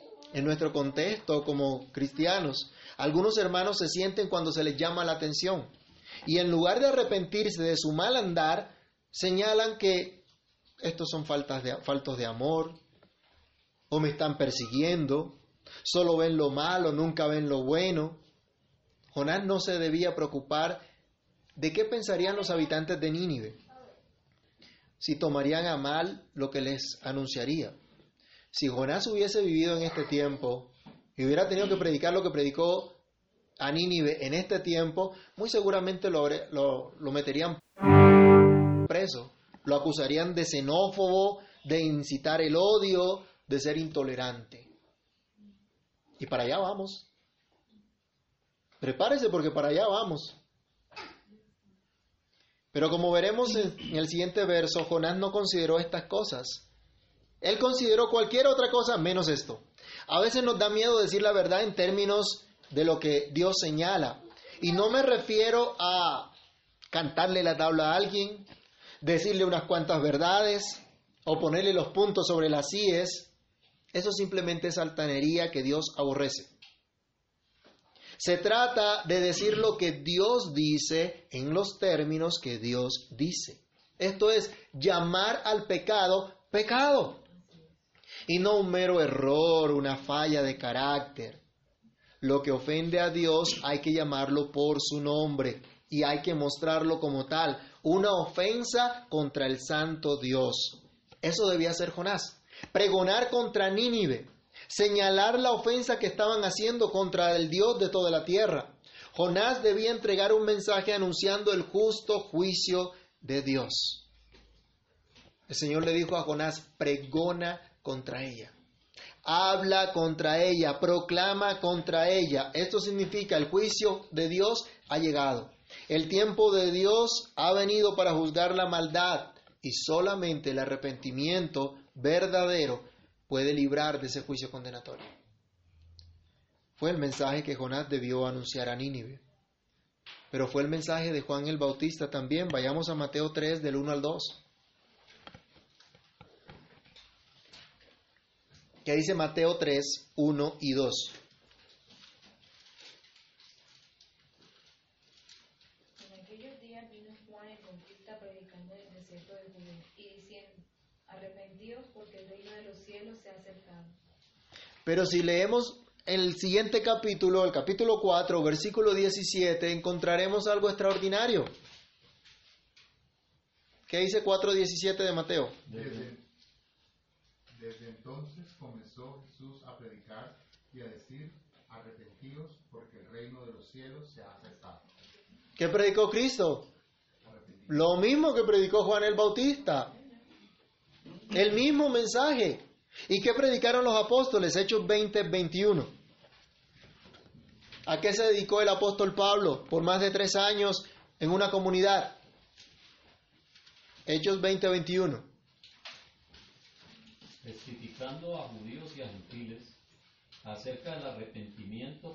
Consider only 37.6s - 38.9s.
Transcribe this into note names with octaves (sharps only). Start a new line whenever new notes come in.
G2 D3 G3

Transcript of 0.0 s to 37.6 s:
en nuestro contexto como cristianos, algunos hermanos se sienten cuando se les llama la atención y en lugar de arrepentirse de su mal andar, señalan que estos son faltas de, faltos de amor, o me están persiguiendo, solo ven lo malo, nunca ven lo bueno. Jonás no se debía preocupar de qué pensarían los habitantes de Nínive, si tomarían a mal lo que les anunciaría. Si Jonás hubiese vivido en este tiempo y hubiera tenido que predicar lo que predicó a Nínive en este tiempo, muy seguramente lo, lo, lo meterían